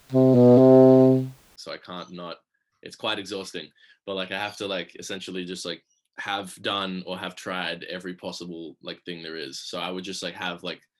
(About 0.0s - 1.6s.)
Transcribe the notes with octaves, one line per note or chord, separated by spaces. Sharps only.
C3
B2
C3